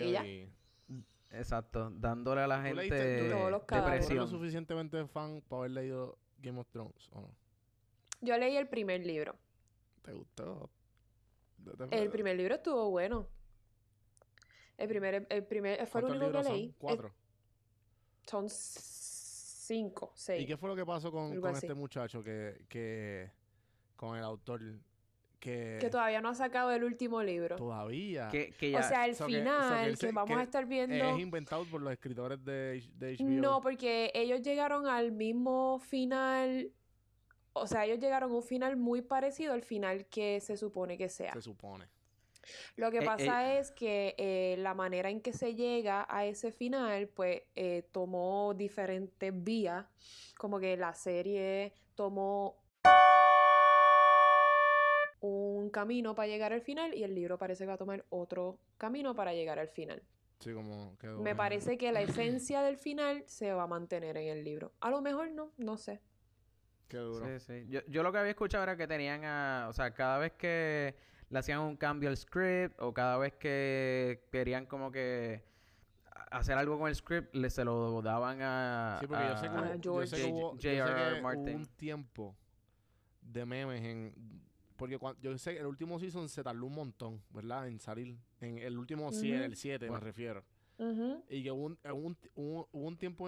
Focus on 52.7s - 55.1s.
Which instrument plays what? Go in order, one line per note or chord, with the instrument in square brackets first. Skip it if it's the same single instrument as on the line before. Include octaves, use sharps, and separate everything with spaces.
[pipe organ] D5 [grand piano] F#5 [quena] C#6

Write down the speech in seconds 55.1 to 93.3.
un camino para llegar al final y el libro parece que va a tomar otro camino para llegar al final. Sí, como quedó Me bien. parece que la esencia del final se va a mantener en el libro. A lo mejor no, no sé. Qué duro. Sí, sí. Yo, yo lo que había escuchado era que tenían a... O sea, cada vez que le hacían un cambio al script o cada vez que querían como que hacer algo con el script, le se lo daban a... Sí, porque yo sé que hubo, yo sé que George. hubo- yo sé J.R.R. que hubo Martin. un tiempo de memes en... Porque cuan- yo sé que el último season se tardó un montón, ¿verdad? En salir. En el último 7, Ujú. el 7 me refiero. Y que hubo un, hubo un, hubo- hubo un tiempo